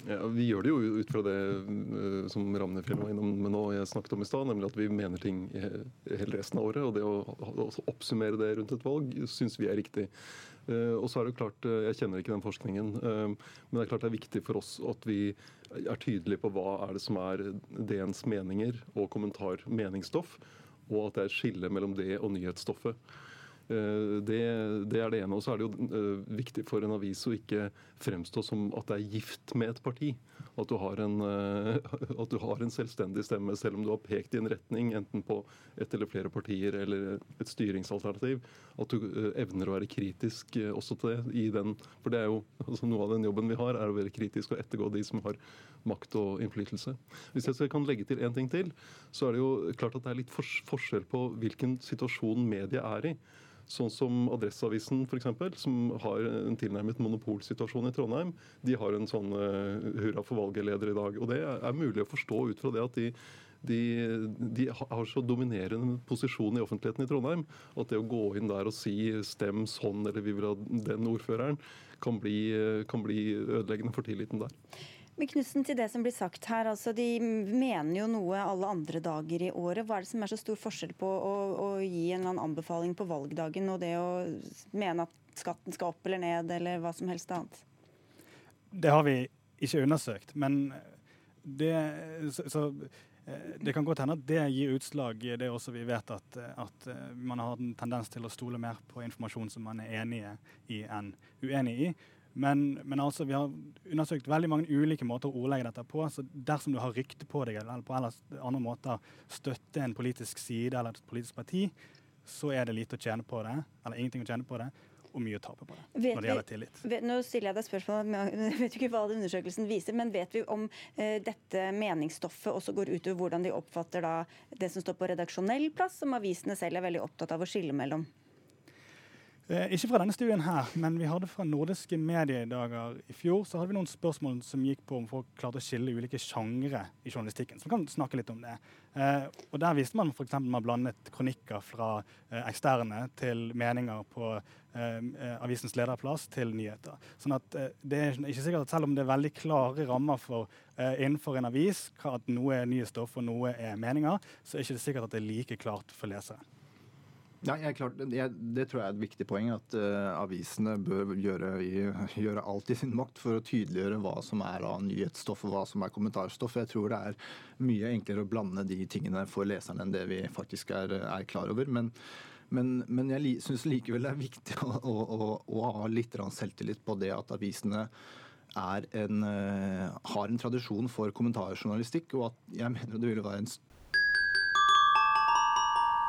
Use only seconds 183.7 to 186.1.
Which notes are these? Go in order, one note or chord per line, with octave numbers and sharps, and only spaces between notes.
G#6
G6
G6
D6
D6
C#6
A5
A5
A#5
B5
B5
A#5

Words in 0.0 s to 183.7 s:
Ja, vi gjør det jo ut fra det uh, som Ramnefjell var innom med nå, jeg snakket om i stad, nemlig at vi mener ting hele resten av året. og Det å, oppsummere det rundt et valg syns vi er riktig. Uh, og så er det klart, uh, Jeg kjenner ikke den forskningen, men det er klart det er viktig for oss at vi er tydelige på hva er det som er DNs meninger og kommentar meningsstoff, og at det er et skille mellom det og nyhetsstoffet. Eh, det, det, er det ene. Og så er det jo eh, viktig for en avis å ikke fremstå som at det er gift med et parti. At du, har en, eh, at du har en selvstendig stemme, selv om du har pekt i en retning, enten på ett eller flere partier eller et styringsalternativ. At du evner å være kritisk også til det. i den, For det er jo altså noe av den jobben vi har, er å være kritisk og ettergå de som har makt og innflytelse. Hvis jeg kan legge til én ting til, så er det jo klart at det er litt forskjell på hvilken situasjon media er i. Sånn som Adresseavisen, f.eks., som har en tilnærmet monopolsituasjon i Trondheim. De har en sånn uh, hurra for valget-leder i dag. Og det er mulig å forstå ut fra det at de de, de, har så dominerende posisjon i offentligheten i Trondheim at det å gå inn der og si 'stem sånn' eller 'vi vil ha den ordføreren', kan bli, kan bli ødeleggende for tilliten der. Men Knudsen, til det som blir sagt her, altså De mener jo noe alle andre dager i året. Hva er det som er så stor forskjell på å, å gi en eller annen anbefaling på valgdagen og det å mene at skatten skal opp eller ned, eller hva som helst annet? Det har vi ikke undersøkt, men det, så, så, eh, det kan godt hende at det gir utslag i det også vi vet at, at, man har en tendens til å stole mer på informasjon som man er enige i enn uenig i. Men, men altså, vi har undersøkt veldig mange ulike måter å ordlegge dette på. så Dersom du har rykte på deg eller på andre måter støtte en politisk side eller et politisk parti, så er det lite å tjene på det, eller ingenting å tjene på det, og mye å tape på det. Vet når det gjelder tillit. Vet, nå stiller jeg deg spørsmål, jeg vet ikke hva undersøkelsen viser, men vet vi om eh, dette meningsstoffet også går utover hvordan de oppfatter da det som står på redaksjonell plass, som avisene selv er veldig opptatt av å skille mellom? Eh, ikke fra denne studien her, men vi hadde fra nordiske mediedager i fjor så hadde vi noen spørsmål som gikk på om folk klarte å skille ulike sjangre i journalistikken. Så vi kan snakke litt om det. Eh, og Der viste man f.eks. man blandet kronikker fra eh, eksterne til meninger på eh, eh avisens lederplass til nyheter. Sånn at det er ikke sikkert at Selv om det er veldig klare rammer for, innenfor en avis at noe er nye stoff og noe er meninger, så er det ikke sikkert at det er like klart for lesere. Ja, jeg, klart, jeg, Det tror jeg er et viktig poeng. At uh, avisene bør gjøre, gjøre, alt i sin makt for å tydeliggjøre hva som er av nyhetsstoff og hva som er kommentarstoff. Jeg tror det er mye enklere å blande de tingene for leserne enn det vi faktisk er, er klar over. Men, men, men jeg syns likevel det er viktig å, å, å, ha litt selvtillit på det at avisene en, uh, har en tradisjon for kommentarjournalistikk, og at jeg mener det ville være en,